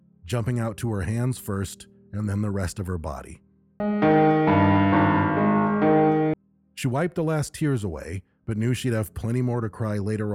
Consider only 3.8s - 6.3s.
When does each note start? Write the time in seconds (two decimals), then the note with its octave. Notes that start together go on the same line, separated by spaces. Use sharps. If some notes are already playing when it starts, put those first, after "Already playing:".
Already playing: G#3
4.02 D#3
4.47 G2
4.92 G#1
5.37 G#3
5.82 D#3